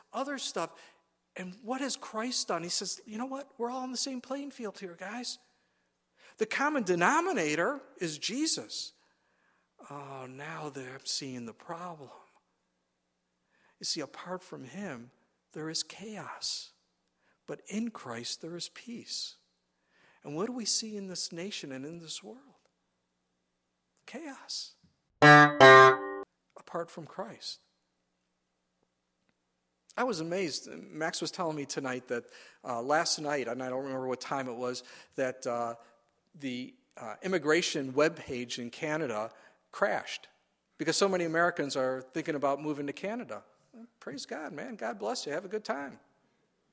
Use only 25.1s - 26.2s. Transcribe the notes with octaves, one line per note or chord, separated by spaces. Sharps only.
D3
C3